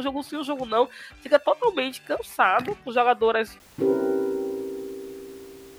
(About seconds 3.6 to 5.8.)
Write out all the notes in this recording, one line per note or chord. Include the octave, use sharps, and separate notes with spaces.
C4 C#4 E4 G4 A#4 B4